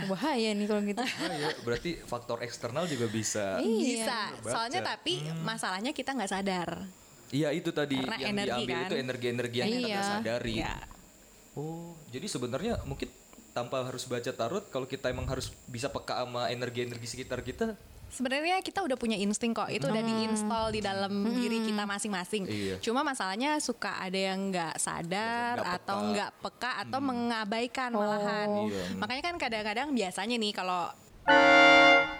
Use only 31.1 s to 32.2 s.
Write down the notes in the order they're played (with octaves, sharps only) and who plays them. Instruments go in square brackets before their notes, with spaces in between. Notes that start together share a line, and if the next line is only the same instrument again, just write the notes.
[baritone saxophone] D#3 [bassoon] C#4 [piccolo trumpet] F5 [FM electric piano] A5 F#6 B6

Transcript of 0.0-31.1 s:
Bahaya nih kalau gitu. Ah, ya, berarti faktor eksternal juga bisa Iya. Bisa. Kebaca. Soalnya tapi masalahnya kita nggak sadar. iya itu tadi Karena yang energi diambil kan. itu energi-energi yang kita Iya. nggak sadari Ya. oh jadi sebenarnya mungkin tanpa harus baca tarot kalau kita emang harus bisa peka sama energi-energi sekitar kita Sebenarnya kita udah punya insting kok. Itu udah diinstal di dalam diri kita masing-masing. Iya. Cuma masalahnya suka ada yang nggak sadar nggak atau nggak peka atau mengabaikan malahan. Iya. Makanya kan kadang-kadang biasanya nih kalau